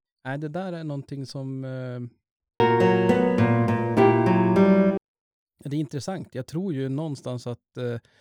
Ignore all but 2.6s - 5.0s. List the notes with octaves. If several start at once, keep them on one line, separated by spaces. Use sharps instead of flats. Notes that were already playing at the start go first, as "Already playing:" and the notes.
Already playing: A#2 F#4 A#4
F#3
B3
A#2
A#2
A#2 E4 G4
F#3
G3